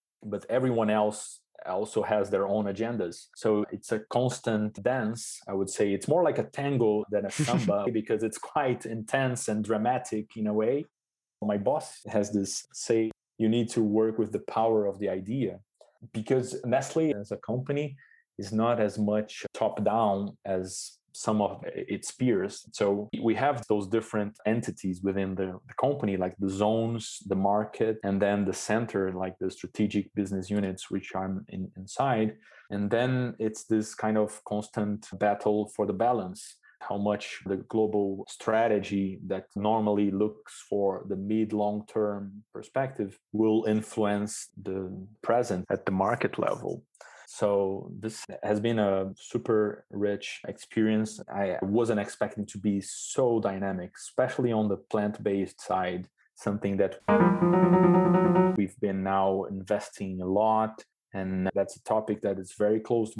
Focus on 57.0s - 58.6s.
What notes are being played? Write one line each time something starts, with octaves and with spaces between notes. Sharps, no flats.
G#3 A#3
F3 G3
F3
F#3
F3
F#3
F3
F#3
F3
F#3
F3
F#3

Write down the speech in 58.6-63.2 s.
we've been now investing a lot And that's a topic that is very close to